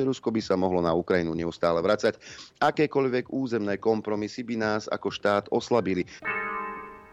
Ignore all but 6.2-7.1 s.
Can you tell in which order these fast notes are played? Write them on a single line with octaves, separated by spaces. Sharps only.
D#4 A4 G#3 G3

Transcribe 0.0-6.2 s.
Rusko by sa mohlo na Ukrajinu neustále vracať. Akékoľvek územné kompromisy by nás ako štát oslabili.